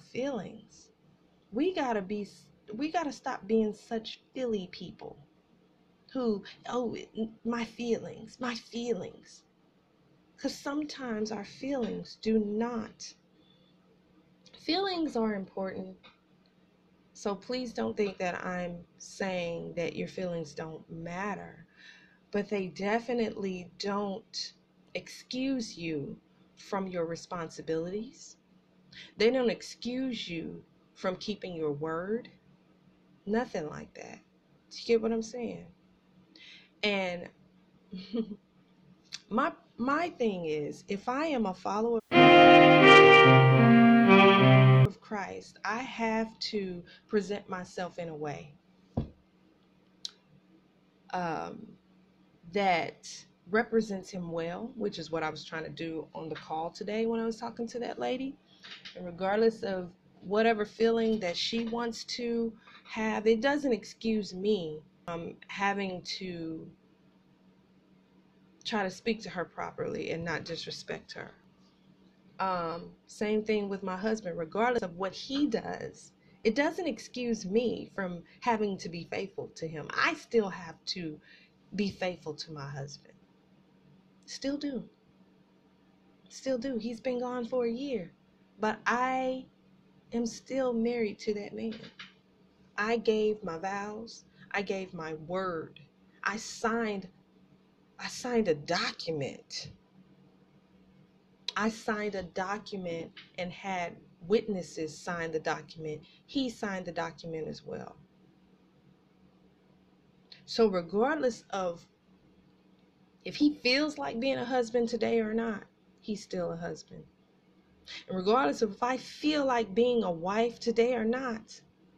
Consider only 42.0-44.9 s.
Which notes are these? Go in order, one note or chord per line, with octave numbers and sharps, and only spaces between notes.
D#3 C4 F4
G4 A#4
C3
A#3
G3
C3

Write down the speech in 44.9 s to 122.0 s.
of Christ, I have to present myself in a way um, that represents him well, which is what I was trying to do on the call today when I was talking to that lady. And regardless of whatever feeling that she wants to have, it doesn't excuse me from having to try to speak to her properly and not disrespect her. Um, same thing with my husband, regardless of what he does, it doesn't excuse me from having to be faithful to him. I still have to be faithful to my husband. Still do. Still do. He's been gone for a year, but I am still married to that man. I gave my vows. I gave my word. I signed I signed a document. I signed a document and had witnesses sign the document, he signed the document as well. So, regardless of if he feels like being a husband today or not, he's still a husband. And regardless of if I feel like being a wife today or not,